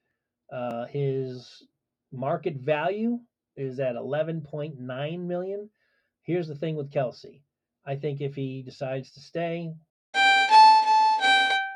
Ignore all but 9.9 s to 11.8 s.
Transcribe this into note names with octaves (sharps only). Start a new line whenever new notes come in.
G5
A5
A5
G5